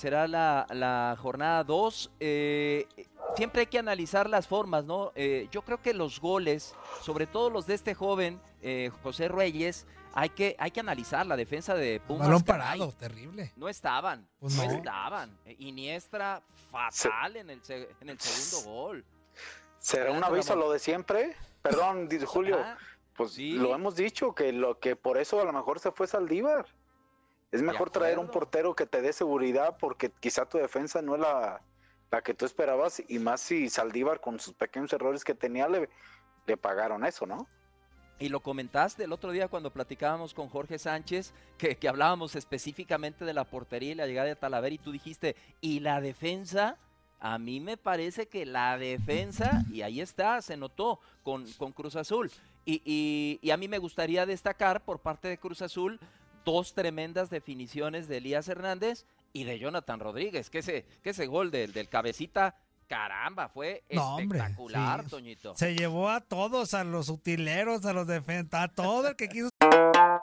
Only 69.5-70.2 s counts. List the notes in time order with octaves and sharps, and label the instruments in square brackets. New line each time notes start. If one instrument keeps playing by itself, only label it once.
[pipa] D#3
E3
F3